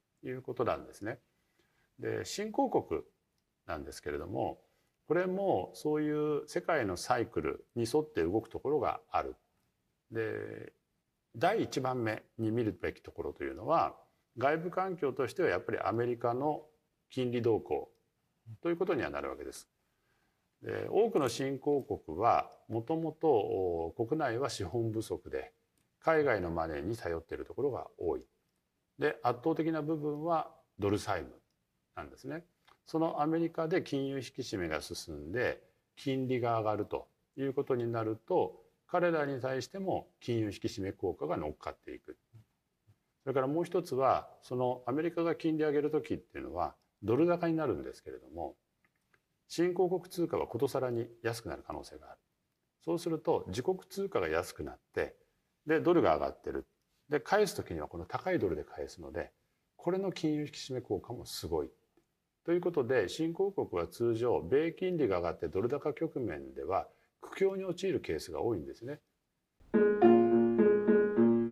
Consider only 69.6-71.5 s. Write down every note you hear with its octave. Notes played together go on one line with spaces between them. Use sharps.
G#3
A#2 F4
A#2
G#3
G#3
A#2